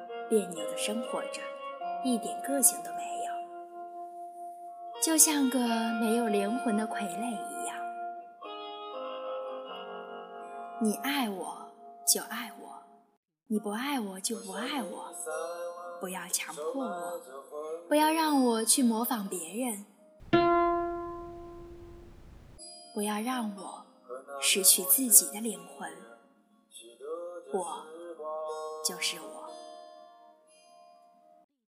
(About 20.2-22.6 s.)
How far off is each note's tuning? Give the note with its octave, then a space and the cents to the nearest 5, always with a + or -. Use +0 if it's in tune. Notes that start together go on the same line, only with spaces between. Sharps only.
F4 -25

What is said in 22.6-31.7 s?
不要让我失去自己的灵魂。我就是我。